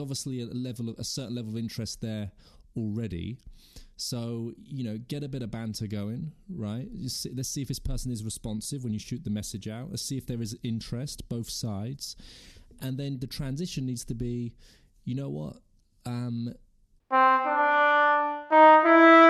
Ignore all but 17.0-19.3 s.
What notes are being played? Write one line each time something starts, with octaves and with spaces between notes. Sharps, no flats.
C4
D4
D#4
E4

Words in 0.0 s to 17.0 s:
obviously a level of a certain level of interest there already. So, you know, get a bit of banter going, right? See, let's see if this person is responsive when you shoot the message out. Let's see if there is interest, both sides. And then the transition needs to be, you know what? Um,